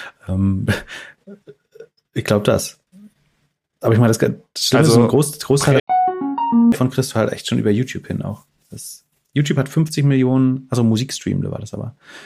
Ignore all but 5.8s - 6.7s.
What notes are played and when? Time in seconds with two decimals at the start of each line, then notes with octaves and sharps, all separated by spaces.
5.89 F#5
6.08 F#4
6.21 C#4
6.38 A#5
6.52 A#3